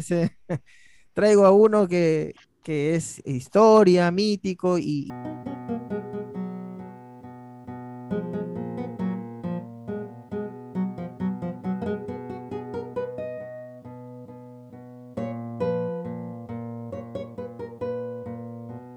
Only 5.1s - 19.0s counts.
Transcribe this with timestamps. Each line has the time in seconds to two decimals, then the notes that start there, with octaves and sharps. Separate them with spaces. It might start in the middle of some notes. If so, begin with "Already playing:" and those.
Already playing: B2
5.25 D#4
5.46 B2 C#4
5.68 A#3
5.90 B2 G#3
6.13 G#3
6.34 B2 F#3
6.79 B2
7.23 B2
7.67 B2
8.10 F3 G#3
8.33 G#3
8.55 A#2
8.77 B3
8.99 A#2 F#3
9.43 A#2 F3
9.88 B2 G#3
10.31 B2 G#3
10.75 B2 F#3
10.98 F3
11.20 B2 F#3
11.42 F3
11.64 B2 F#3
11.82 A#3
11.86 G#3
12.08 B2 B3
12.30 F#4
12.51 B2 G#4
12.74 A#4
12.96 B2 B4
13.18 D#5
13.40 B2
13.85 B2
14.28 B2
14.73 B2
15.17 A#2 C#5
15.60 F3 B4
16.05 A#2
16.49 A#2
16.92 A#2 C#5
17.15 C#5
17.38 A#2 B4
17.59 A#4
17.81 A#2 B4
18.26 A#2
18.69 B2